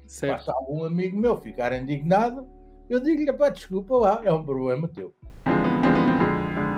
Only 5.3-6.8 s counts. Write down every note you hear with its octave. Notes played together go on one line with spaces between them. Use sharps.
E2 D3 F3 G#3 C4
B3
E2 D3 F3 G#3 C4
B3
C4
F2 D3 G#3
D3 G#3